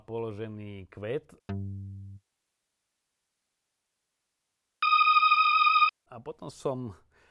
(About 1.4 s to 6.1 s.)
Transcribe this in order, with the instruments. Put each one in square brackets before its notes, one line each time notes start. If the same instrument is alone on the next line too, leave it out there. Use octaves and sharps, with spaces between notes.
[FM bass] G2
[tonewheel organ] D#6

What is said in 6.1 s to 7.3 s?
a potom som